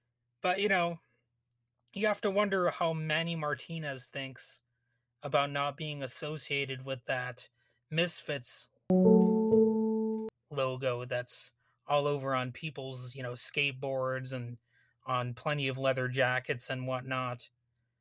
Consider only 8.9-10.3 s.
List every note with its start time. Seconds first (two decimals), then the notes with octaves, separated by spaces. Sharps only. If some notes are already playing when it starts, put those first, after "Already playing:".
Already playing: F#3
9.05 A3
9.51 A3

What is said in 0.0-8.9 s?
But you know, you have to wonder how Manny Martinez thinks about not being associated with that Misfits